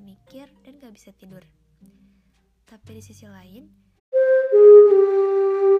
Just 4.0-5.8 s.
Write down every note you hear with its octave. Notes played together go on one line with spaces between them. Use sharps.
C5
G#4
G#4
G4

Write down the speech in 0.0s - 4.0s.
mikir dan gak bisa tidur. Tapi di sisi lain,